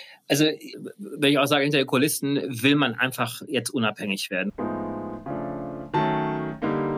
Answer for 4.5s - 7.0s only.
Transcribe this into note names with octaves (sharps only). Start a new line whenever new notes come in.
A2 F3 G#3 B3 D#4
C#3 F3 A3 D4
D#3 F#3 A3 C#4 A5
D3 G3 A#3 D#4